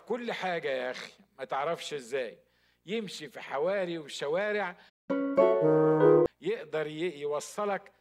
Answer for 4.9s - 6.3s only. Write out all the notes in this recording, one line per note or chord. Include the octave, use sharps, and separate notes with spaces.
C#4 B4
F#4 A4 C#5 E5
D#3 A#4
F4 G#4 B4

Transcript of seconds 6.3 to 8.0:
يقدر يوصلك